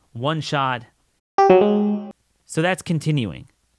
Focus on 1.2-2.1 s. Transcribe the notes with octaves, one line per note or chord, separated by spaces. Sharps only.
G4
F#3
G#3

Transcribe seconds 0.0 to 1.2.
one shot.